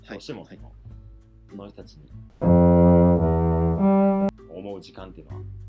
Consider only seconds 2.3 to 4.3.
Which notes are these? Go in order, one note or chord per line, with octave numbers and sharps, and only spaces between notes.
F2
E2
G3